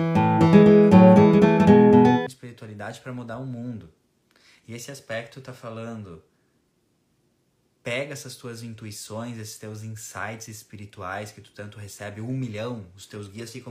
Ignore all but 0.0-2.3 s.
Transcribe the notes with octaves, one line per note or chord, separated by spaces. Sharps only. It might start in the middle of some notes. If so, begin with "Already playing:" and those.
Already playing: E3
A2
E3
G#3
E3
A2 F#3
E3 G#3
G#3
E3 A3
A3
B2 G#3
B2
B3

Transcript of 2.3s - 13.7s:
e espiritualidade para mudar o mundo. E esse aspecto está falando pega essas tuas intuições, esses teus insights espirituais que tu tanto recebe, um milhão, os teus guias ficam